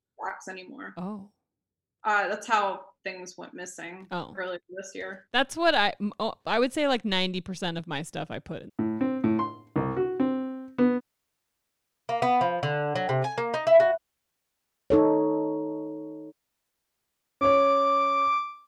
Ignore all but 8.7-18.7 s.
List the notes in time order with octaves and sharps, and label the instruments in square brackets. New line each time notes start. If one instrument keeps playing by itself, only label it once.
[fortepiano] A2
C4
A2
C6
C2
F#4
C4
B3
[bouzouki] A#3
B3
F3
D3
F#3
C3
G#5
A#3
D#4
E4
F#4
[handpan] D#4 A4 C#5
[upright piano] C#4 C#5 [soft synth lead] D6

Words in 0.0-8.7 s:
Box anymore. Oh. Uh, that's how things went missing Oh. earlier this year. That's what I oh, I would say like 90% of my stuff I put in